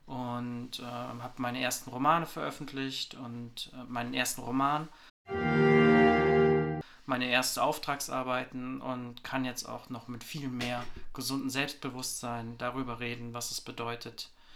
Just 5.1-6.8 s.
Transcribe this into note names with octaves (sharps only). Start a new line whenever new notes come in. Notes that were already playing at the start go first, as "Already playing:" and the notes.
D#2 A#2 E3 F3 G4 F5